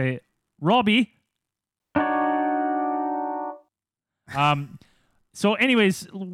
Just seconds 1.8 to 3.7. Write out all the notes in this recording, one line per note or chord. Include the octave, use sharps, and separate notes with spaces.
D4 D#4 F#4 C#5 D5